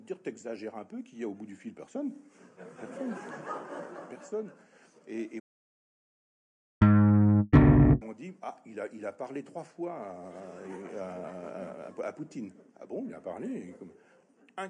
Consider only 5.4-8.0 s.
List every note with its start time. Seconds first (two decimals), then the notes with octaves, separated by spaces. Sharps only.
6.82 G#2
7.53 G#1 C#2 B2 D3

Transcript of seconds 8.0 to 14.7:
on dit ah il a il a parlé trois fois à, Poutine. Ah bon il a parlé un